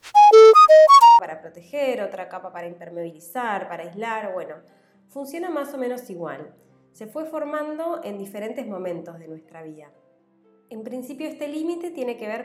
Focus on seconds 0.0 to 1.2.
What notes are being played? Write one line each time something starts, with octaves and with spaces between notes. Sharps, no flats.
G#5
A4
D#6
D#5
C#6
A#5